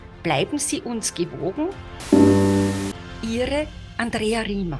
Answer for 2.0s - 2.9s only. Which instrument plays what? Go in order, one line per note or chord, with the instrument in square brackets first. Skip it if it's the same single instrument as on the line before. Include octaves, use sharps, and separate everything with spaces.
[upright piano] G2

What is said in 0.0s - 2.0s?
Bleiben Sie uns gewogen.